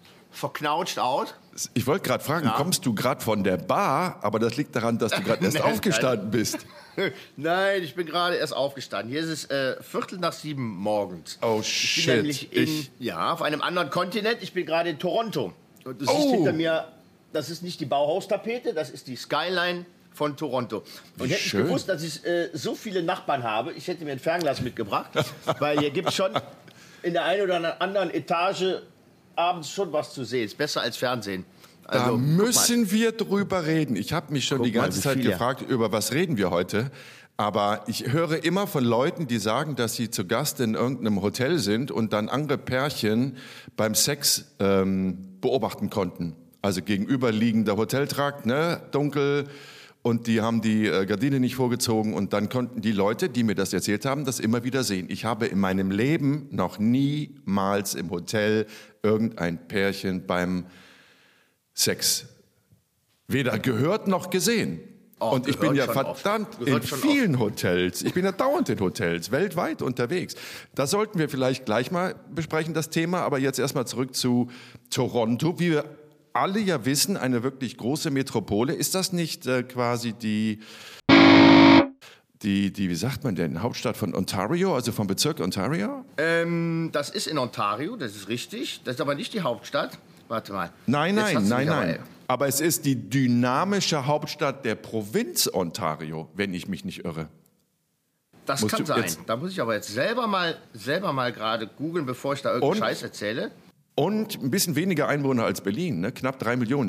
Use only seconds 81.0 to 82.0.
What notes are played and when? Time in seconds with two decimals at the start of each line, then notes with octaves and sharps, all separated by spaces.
81.10 C#4 E4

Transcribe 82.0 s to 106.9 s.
die, die, wie sagt man denn, Hauptstadt von Ontario, also vom Bezirk Ontario? Ähm, das ist in Ontario, das ist richtig. Das ist aber nicht die Hauptstadt. Warte mal. Nein, nein, nein, nein. Aber es ist die dynamische Hauptstadt der Provinz Ontario, wenn ich mich nicht irre. Das Musst kann sein. Da muss ich aber jetzt selber mal, selber mal gerade googeln, bevor ich da irgendeinen Scheiß erzähle. Und ein bisschen weniger Einwohner als Berlin, ne? knapp drei Millionen.